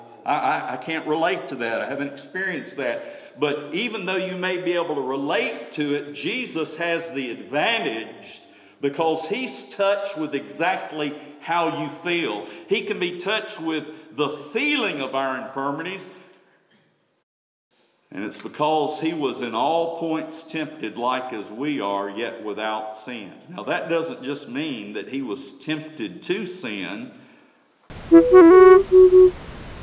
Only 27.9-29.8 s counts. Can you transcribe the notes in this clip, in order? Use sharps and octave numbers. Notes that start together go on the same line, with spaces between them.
E4 B4
F#4
E4
F#4 A4
G4
F#4
F#4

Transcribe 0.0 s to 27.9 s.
I, I, I can't relate to that. I haven't experienced that. But even though you may be able to relate to it, Jesus has the advantage because he's touched with exactly how you feel. He can be touched with the feeling of our infirmities. And it's because he was in all points tempted like as we are, yet without sin. Now, that doesn't just mean that he was tempted to sin